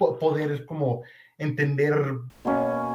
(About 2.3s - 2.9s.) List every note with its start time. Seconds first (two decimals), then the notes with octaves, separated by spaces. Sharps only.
2.45 B2 A#3 C#4